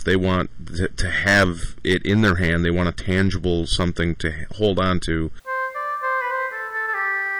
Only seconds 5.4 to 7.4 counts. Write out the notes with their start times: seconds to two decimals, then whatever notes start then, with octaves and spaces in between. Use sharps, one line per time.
5.47 C5
5.75 D5
6.03 C5
6.21 B4
6.31 C5
6.53 A4
6.73 A4
6.87 A4
6.94 G4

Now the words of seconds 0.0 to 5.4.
They want to have it in their hand. They want a tangible something to hold on to,